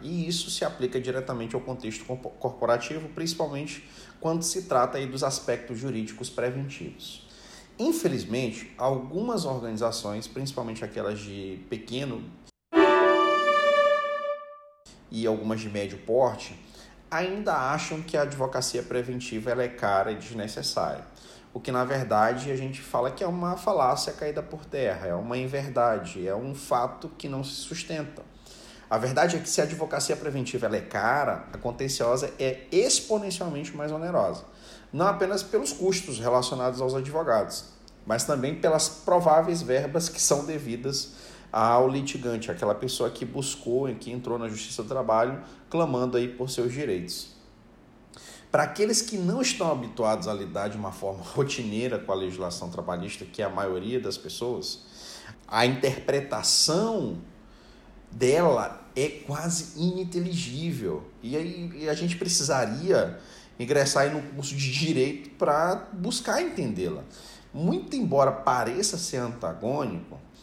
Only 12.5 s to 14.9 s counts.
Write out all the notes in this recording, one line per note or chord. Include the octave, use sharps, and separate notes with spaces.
E4 F#4 G4 D5 A5
D5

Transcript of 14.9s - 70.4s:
e algumas de médio porte, ainda acham que a advocacia preventiva é cara e desnecessária o que na verdade a gente fala que é uma falácia caída por terra, é uma inverdade, é um fato que não se sustenta. A verdade é que se a advocacia preventiva é cara, a contenciosa é exponencialmente mais onerosa. Não apenas pelos custos relacionados aos advogados, mas também pelas prováveis verbas que são devidas ao litigante, aquela pessoa que buscou e que entrou na Justiça do Trabalho clamando aí por seus direitos. Para aqueles que não estão habituados a lidar de uma forma rotineira com a legislação trabalhista, que é a maioria das pessoas, a interpretação dela é quase ininteligível. E aí a gente precisaria ingressar aí no curso de direito para buscar entendê-la. Muito embora pareça ser antagônico,